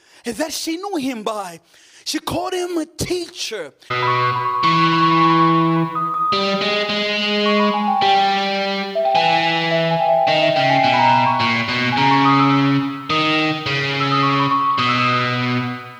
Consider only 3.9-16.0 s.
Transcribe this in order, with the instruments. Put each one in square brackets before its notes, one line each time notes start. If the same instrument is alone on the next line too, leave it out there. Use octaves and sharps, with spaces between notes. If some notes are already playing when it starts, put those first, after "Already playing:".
Already playing: [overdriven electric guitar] B2 [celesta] D#6 E6
[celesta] B5
C#6
B5
C#6
B5
[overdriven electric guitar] E3 [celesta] C#6
[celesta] B5
C#6
B5
C#6
B5
C#6
B5
C#6
B5
B5
D#6
D#6
[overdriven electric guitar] G3
G#3
G#3
[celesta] C#6
B5
G#5
G5
[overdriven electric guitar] G3 [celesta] G5
[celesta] E5
G5
[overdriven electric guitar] E3 [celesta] G#5
[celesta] E5
G#5
G5
E5
[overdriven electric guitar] D#3 [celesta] D#5
[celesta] E5
[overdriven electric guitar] C#3 [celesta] G5
[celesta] G#5
[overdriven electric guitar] B2 [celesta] G#5
[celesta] B5
A#5
B5
C#6
[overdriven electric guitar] A#2
B2
[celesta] G#5
[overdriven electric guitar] C#3 [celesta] A#5
[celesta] C#6
D#6
E6
[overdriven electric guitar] D#3 [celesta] D#6
[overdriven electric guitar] C#3
[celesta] E6
D#6
C#6
B5
C#6
[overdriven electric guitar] B2 [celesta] D#6
[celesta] E6
D#6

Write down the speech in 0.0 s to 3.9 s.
that she knew him by. She called him a teacher